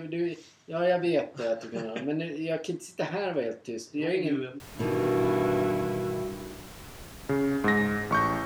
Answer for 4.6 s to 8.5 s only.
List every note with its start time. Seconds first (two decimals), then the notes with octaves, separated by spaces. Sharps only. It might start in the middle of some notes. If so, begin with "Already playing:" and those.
4.79 G2 B2 D#3 E3 E4 F#4
7.29 C#3
7.64 G#2 A#6
8.10 A1 C#6 G6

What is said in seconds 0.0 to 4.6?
du, ja, jag vet det att du kan göra. Men jag kan inte sitta här och vara helt tyst. Jag är ingen